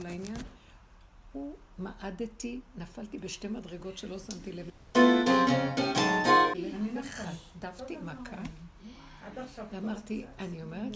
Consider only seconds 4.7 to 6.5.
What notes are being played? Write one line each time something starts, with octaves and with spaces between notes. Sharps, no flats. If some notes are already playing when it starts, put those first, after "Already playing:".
A3 B3 E4 F4 A4 B4
F3 F#3 C4 C#4 G4 G#4
F2 C#3 C#4
A2 C#4 G4
A2 F#3 G#3 D#4 C5 A5
F3 D#4 F4 G#4 A#4 F#5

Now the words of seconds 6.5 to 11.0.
אליהן, וחטפתי מכה. עד עכשיו. ואמרתי, אני אומרת